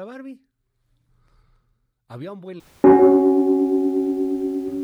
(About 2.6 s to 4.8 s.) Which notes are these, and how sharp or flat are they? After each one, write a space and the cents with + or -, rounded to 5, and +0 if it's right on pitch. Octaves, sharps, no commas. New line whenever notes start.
C#4 +0 F#4 +25